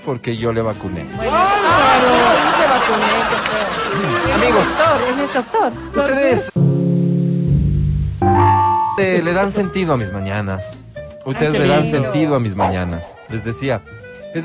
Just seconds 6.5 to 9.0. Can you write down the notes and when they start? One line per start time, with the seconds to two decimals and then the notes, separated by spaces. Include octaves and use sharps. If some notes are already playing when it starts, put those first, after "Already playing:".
6.56 C#3 F3
7.47 G1 C2
8.22 G2 F4 G5
8.35 A5 A#5 C#6 D6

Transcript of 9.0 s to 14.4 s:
eh, le dan sentido a mis mañanas. Ustedes Ay, le dan lindo. sentido a mis mañanas. Les decía, es